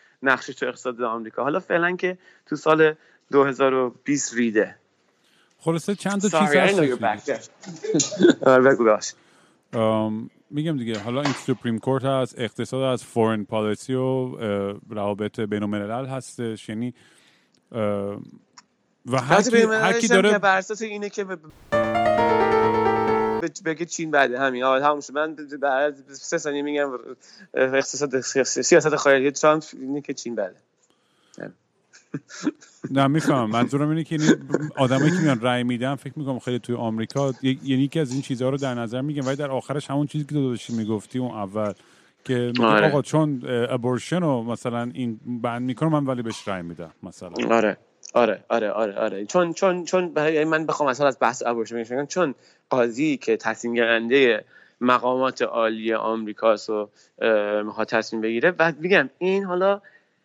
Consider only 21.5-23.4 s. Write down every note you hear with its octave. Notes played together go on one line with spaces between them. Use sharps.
A2 D5
D5
F5
D#5
A2 A#4
A4
G4
A4
A2 A#4
A4
G4
A4
A2 A4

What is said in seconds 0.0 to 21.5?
نقش تو اقتصاد آمریکا. حالا فعلا که تو سال 2020 ریده. خلاصه چند تا چیز هست؟ میگم دیگه حالا این سپریم کورت هست اقتصاد از فورن پالیسی و روابط بین الملل هستش یعنی و هر کی, هر کی داره بر اساس اینه که